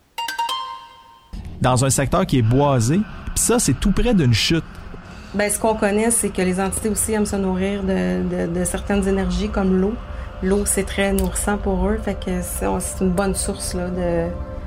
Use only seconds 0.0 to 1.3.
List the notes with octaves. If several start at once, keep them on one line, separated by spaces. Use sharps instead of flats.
A#5
G6
A#5
C6